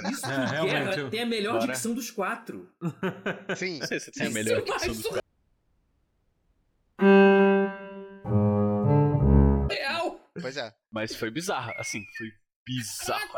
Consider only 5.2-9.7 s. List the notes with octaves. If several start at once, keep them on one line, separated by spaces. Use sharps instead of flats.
G3
G#2
D3
C#2